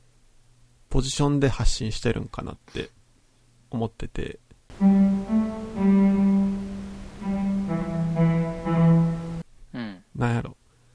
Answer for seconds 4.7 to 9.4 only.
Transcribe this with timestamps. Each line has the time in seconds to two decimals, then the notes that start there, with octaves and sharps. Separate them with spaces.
4.80 G3
5.28 A3
5.76 G3
7.21 G3
7.68 E3
8.16 E3
8.64 E3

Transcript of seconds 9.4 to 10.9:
うん。なんやろ。